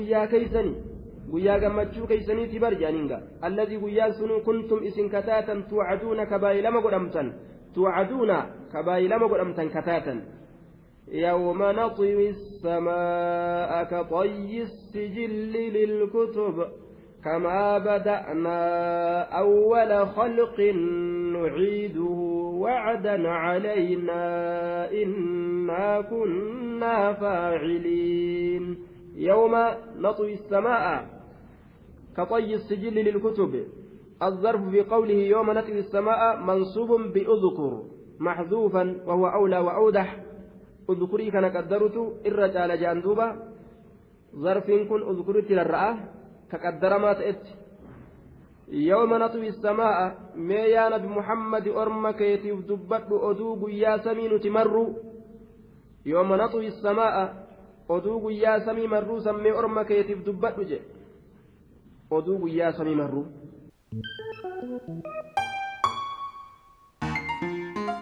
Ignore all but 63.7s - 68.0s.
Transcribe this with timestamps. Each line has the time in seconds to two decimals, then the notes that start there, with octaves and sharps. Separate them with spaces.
63.92 A2
64.04 G6
64.19 A4
64.32 E6
64.44 F#4
64.62 B3
64.88 E3
65.05 D#5
65.37 G5
65.84 C#6
67.02 D#2
67.15 C7
67.29 A#5
67.42 F3
67.76 G#3
67.88 F5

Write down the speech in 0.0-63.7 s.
قيا كيسني guyyaa gammachuu keeysaniiti bar jaaniinga alladii guyyaan sunuu kuntum isin kataatan tuucaduuna kabaayilama godhamtan tuucaduuna kabaayilama godhamtan kataatan يوم نطوي السماء كطي السجل للكتب كما بدأنا أول خلق نعيده وعدا علينا إنا كنا فاعلين يوم نطوي السماء كطي السجل للكتب الظرف في قوله يوم نطوي السماء منصوب بأذكر محذوفا وهو أولى وأوضح أذكري كان قدرت الرجال جاندوبا ظرف كن أذكرت للرأى كقدر ما تأت يوم نطوي السماء ما يا نبي محمد أرمك يتيف دبت أدوب يا سمين تمر يوم نطوي السماء marruu sammee orma keetiif dubbadhu je oduu guyyaa samii marruu